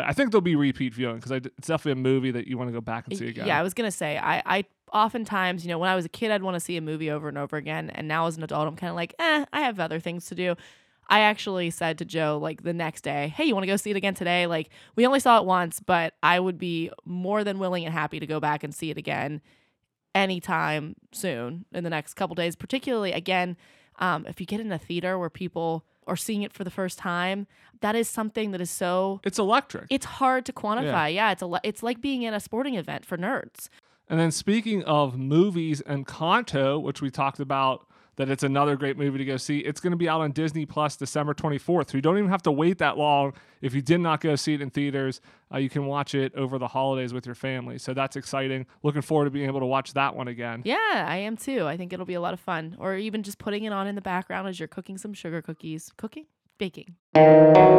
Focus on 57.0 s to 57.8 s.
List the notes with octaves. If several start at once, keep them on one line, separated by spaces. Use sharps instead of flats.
D#3 E3
F#3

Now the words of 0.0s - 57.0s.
I think there'll be repeat viewing because it's definitely a movie that you want to go back and see again. Yeah, I was gonna say I, I oftentimes, you know, when I was a kid, I'd want to see a movie over and over again, and now as an adult, I'm kind of like, eh, I have other things to do. I actually said to Joe like the next day, "Hey, you want to go see it again today?" Like we only saw it once, but I would be more than willing and happy to go back and see it again anytime soon in the next couple days. Particularly again, um, if you get in a theater where people are seeing it for the first time, that is something that is so It's electric. it's hard to quantify. Yeah, it's a le- it's like being in a sporting event for nerds. And then speaking of movies Encanto, which we talked about that it's another great movie to go see, it's going to be out on Disney Plus December 24th. So you don't even have to wait that long. If you did not go see it in theaters, uh, you can watch it over the holidays with your family. So that's exciting. Looking forward to being able to watch that one again. Yeah, I am too. I think it'll be a lot of fun. Or even just putting it on in the background as you're cooking some sugar cookies. Cooking? Baking.